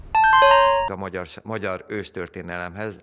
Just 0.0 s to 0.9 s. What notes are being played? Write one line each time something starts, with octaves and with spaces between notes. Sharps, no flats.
A5
G6
C6
C#5
A#5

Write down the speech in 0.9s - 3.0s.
a magyar, magyar őstörténelemhez,